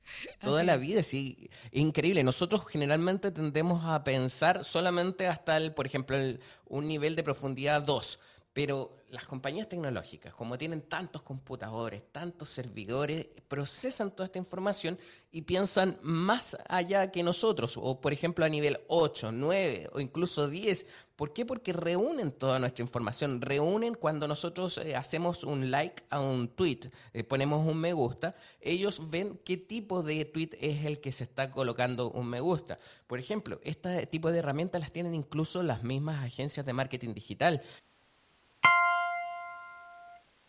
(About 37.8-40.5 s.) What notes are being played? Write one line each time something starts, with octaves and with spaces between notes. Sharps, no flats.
F5 C6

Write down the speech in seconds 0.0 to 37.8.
Toda la vida, sí, increíble. Nosotros generalmente tendemos a pensar solamente hasta el, por ejemplo, un nivel de profundidad dos, pero las compañías tecnológicas, como tienen tantos computadores, tantos servidores, procesan toda esta información y piensan más allá que nosotros, o por ejemplo a nivel 8, 9 o incluso 10. ¿Por qué? Porque reúnen toda nuestra información, reúnen cuando nosotros eh, hacemos un like a un tweet, eh, ponemos un me gusta, ellos ven qué tipo de tweet es el que se está colocando un me gusta. Por ejemplo, este tipo de herramientas las tienen incluso las mismas agencias de marketing digital.